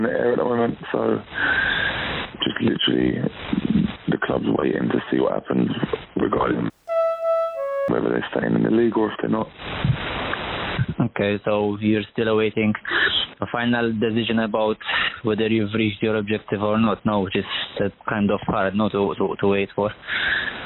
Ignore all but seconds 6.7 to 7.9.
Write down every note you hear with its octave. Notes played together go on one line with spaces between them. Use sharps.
E5
E5
C#5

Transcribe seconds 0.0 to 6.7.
in the air at the moment. So literally the club's waiting to see what happens regarding